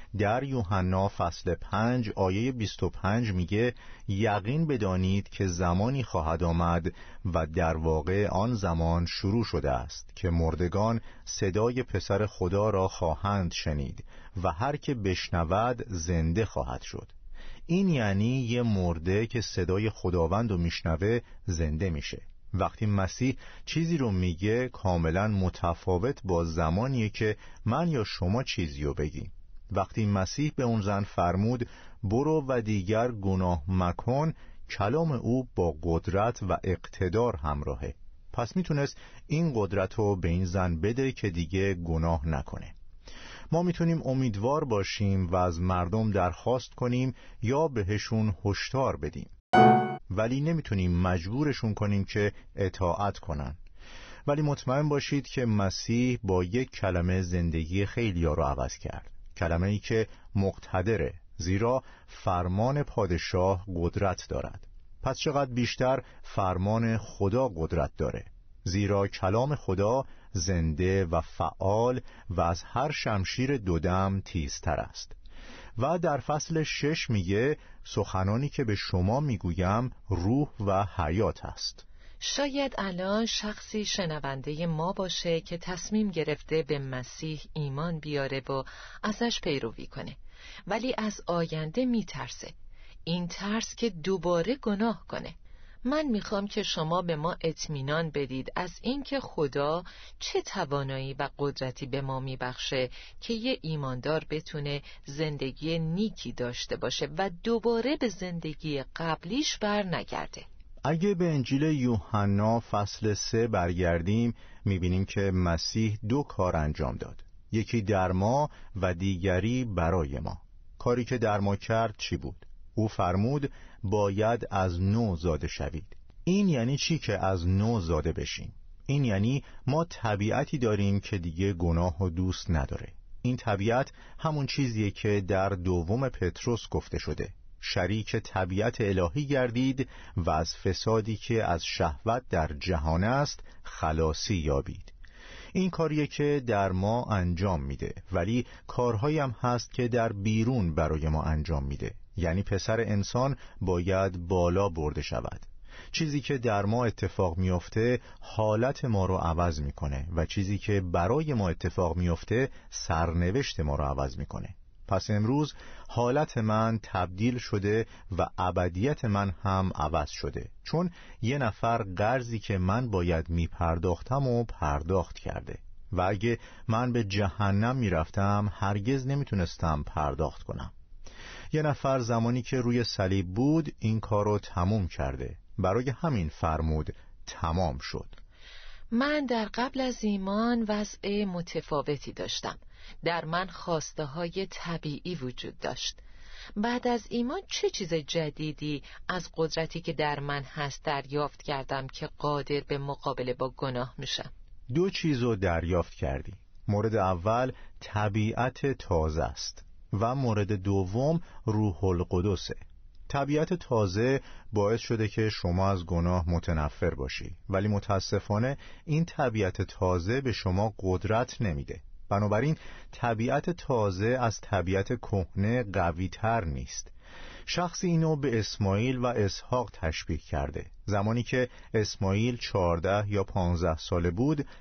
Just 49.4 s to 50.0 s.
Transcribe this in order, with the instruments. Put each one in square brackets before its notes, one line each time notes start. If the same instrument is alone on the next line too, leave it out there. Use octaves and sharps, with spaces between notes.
[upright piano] C#2 B2 A3 F#5